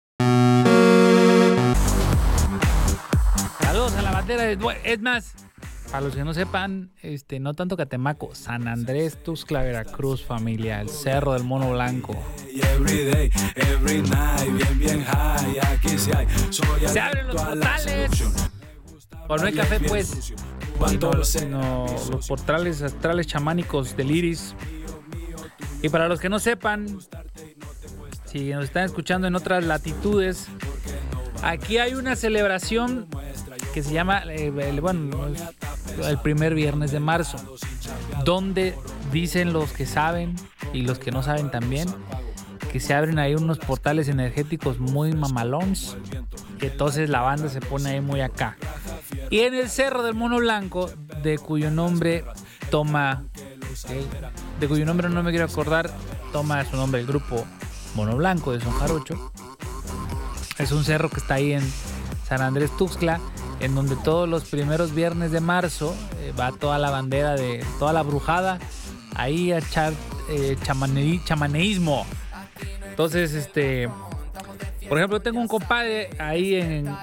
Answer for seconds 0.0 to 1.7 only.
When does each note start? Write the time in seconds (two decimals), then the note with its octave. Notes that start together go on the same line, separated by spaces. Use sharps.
0.20 B2
0.65 F#3 A#3
1.57 B2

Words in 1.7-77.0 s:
Saludos a la bandera de... Es más, para los que no sepan, este, no tanto Catemaco, San Andrés, Tuxtla, Veracruz, familia, el Cerro del Mono Blanco. Se abren los portales. O no hay café, pues. Sino los portales astrales chamánicos del Iris. Y para los que no sepan, si nos están escuchando en otras latitudes, aquí hay una celebración que se llama, eh, bueno, el primer viernes de marzo, donde dicen los que saben y los que no saben también que se abren ahí unos portales energéticos muy mamalons, que entonces la banda se pone ahí muy acá. Y en el Cerro del Mono Blanco, de cuyo nombre toma, de cuyo nombre no me quiero acordar, toma su nombre el grupo Mono Blanco de Son Jarocho. Es un cerro que está ahí en San Andrés Tuxtla en donde todos los primeros viernes de marzo eh, va toda la bandera de toda la brujada ahí a echar eh, chamaneísmo. Entonces, este, por ejemplo, tengo un compadre ahí en,